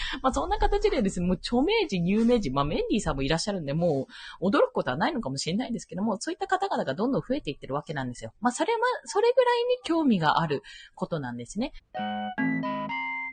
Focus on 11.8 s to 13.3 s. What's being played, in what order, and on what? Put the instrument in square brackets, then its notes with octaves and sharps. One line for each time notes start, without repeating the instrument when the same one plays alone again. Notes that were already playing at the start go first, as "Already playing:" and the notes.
[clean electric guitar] G#3 C5 D#5 [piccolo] F#5
[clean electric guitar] E3 F3 A3 [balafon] C4 [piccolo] B6
[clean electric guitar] D#2 G#3 D#5 [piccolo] B5
[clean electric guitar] A#5 C6 [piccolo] C7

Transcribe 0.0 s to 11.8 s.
まあ、そんな形でですね、もう著名人、有名人、まあ、メンディーさんもいらっしゃるんで、もう、驚くことはないのかもしれないんですけども、そういった方々がどんどん増えていってるわけなんですよ。まあ、それは、それぐらいに興味があることなんですね。